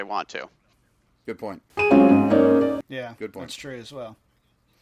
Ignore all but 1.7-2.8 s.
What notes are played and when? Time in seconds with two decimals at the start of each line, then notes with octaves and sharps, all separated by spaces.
1.77 G#4 D#7
1.90 F#3 G#3 C4 C#4 F4 C#5
2.11 G#2
2.30 A#3 C#4 D#4 C#5 D5
2.61 D5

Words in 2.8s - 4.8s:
Yeah, good point. That's true as well.